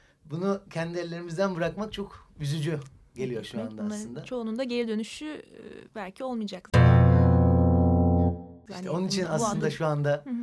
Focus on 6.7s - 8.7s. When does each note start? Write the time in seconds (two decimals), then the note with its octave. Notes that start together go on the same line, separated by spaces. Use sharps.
6.74 F2 B2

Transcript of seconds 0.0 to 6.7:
bunu kendi ellerimizden bırakmak çok üzücü geliyor şu anda aslında. Çoğunun da geri dönüşü e, belki olmayacak.